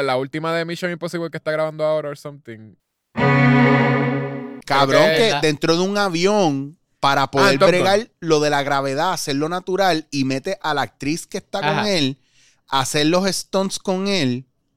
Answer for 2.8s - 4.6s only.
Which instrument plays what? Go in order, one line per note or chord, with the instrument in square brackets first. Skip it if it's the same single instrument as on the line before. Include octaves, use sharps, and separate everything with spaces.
[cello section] C#3 B3